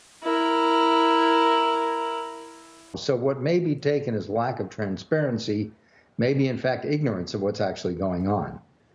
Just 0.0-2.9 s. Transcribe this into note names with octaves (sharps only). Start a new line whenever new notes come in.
E4 A#4